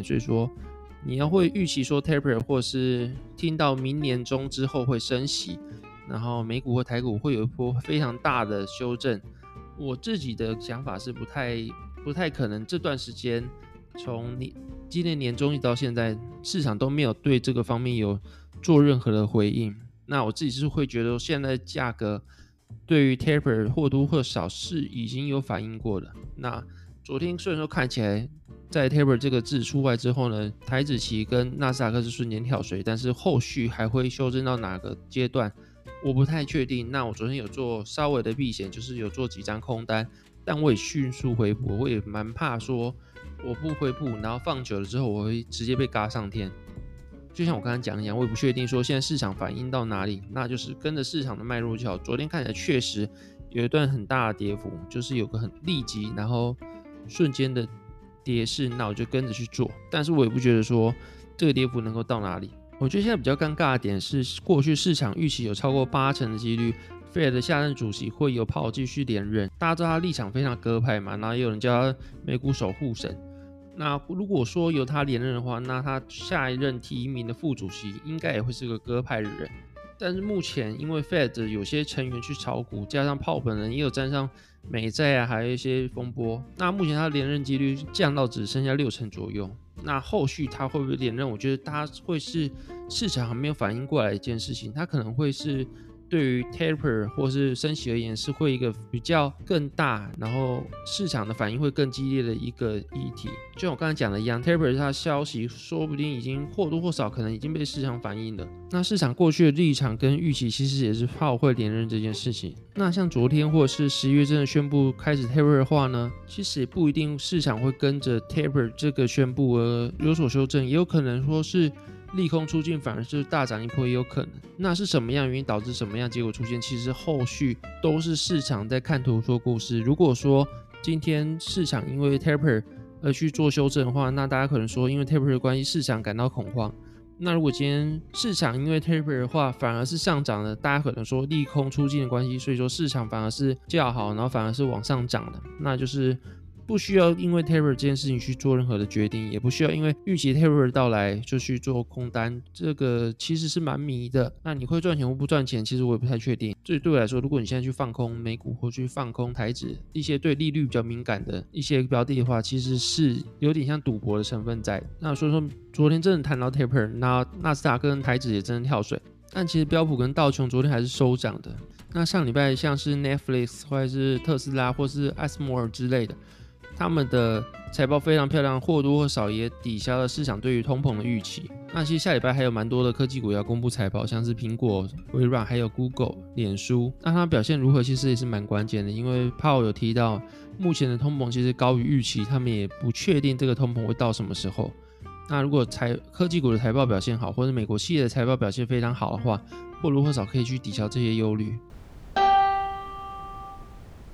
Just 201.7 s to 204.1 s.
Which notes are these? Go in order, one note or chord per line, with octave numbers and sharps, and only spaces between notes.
G4 G5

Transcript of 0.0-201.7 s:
所以说，你要会预期说 taper，或是听到明年中之后会升息，然后美股或台股会有一波非常大的修正，我自己的想法是不太。不太可能，这段时间从你今年年中一到现在，市场都没有对这个方面有做任何的回应。那我自己是会觉得，现在价格 对于 taper 或多或少是已经有反应过了。那昨天虽然说看起来 在 taper 这个字出来之后呢，台子期跟纳斯达克是瞬间跳水，但是后续还会修正到哪个阶段，我不太确定。那我昨天有做稍微的避险，就是有做几张空单，但我也迅速回补。我也蛮怕说我不回补，然后放久了之后我会直接被嘎上天。就像我刚才讲一样，我也不确定说现在市场反应到哪里，那就是跟着市场的脉络就好。昨天看起来确实有一段很大的跌幅，就是有个很立即然后瞬间的跌势，那我就跟着去做。但是我也不觉得说这个跌幅能够到哪里。我觉得现在比较尴尬的点是，过去市场预期有超过八成的几率，Fed 的下任主席会有炮继续连任。大家知道他立场非常鸽派嘛，然后也有人叫他美股守护神。那如果说由他连任的话，那他下一任提名的副主席应该也会是个鸽派的人。但是目前因为 Fed 有些成员去炒股，加上炮本人也有沾上 美债啊，还有一些风波，那目前他连任几率降到只剩下六成左右。那后续他会不会连任？我觉得他会是市场还没有反应过来一件事情，他可能会是。对于 taper 或是升息而言，是会一个比较更大，然后市场的反应会更激烈的一个议题。就像我刚才讲的一样，taper 它消息说不定已经或多或少可能已经被市场反映了。那市场过去的立场跟预期其实也是怕会连任这件事情。那像昨天或者是十一月真的宣布开始 taper 的话呢，其实也不一定市场会跟着 taper 这个宣布而有所修正，也有可能说是。利空出尽，反而是大涨一波也有可能。那是什么样原因导致什么样结果出现？其实后续都是市场在看图说故事。如果说 今天市场因为 taper 而去做修正的话，那大家可能说因为 taper 的关系，市场感到恐慌。那如果今天市场因为 taper 的话，反而是上涨的，大家可能说利空出尽的关系，所以说市场反而是较好，然后反而是往上涨的，那就是。不需要因为 Terror 这件事情去做任何的决定，也不需要因为预期 Terror 到来就去做空单，这个其实是蛮迷的。那你会赚钱或不赚钱，其实我也不太确定。这对我来说，如果你现在去放空美股或去放空台指一些对利率比较敏感的一些标的的话，其实是有点像赌博的成分在。那所以说，昨天真的谈到 taper，那纳斯达克跟台指也真的跳水，但其实标普跟道琼昨天还是收涨的。那上礼拜像是 Netflix 或者是特斯拉或是 a s m o r 之类的。他们的财报非常漂亮，或多或少也抵消了市场对于通膨的预期。那其实下礼拜还有蛮多的科技股要公布财报，像是苹果、微软，还有 Google、脸书。那它表现如何，其实也是蛮关键的。因为 Paul 有提到，目前的通膨其实高于预期，他们也不确定这个通膨会到什么时候。那如果财科技股的财报表现好，或者美国企业的财报表现非常好的话，或多或少可以去抵消这些忧虑。